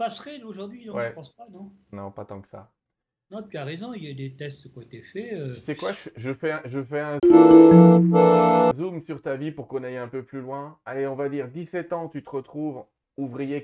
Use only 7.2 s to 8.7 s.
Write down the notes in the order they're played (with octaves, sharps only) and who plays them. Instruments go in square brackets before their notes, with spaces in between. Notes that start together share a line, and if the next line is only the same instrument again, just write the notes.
[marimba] F4
[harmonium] E3 A#3 D4 A4 [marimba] E4
[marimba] E4
F3
[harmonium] E3 A#3 D4 A4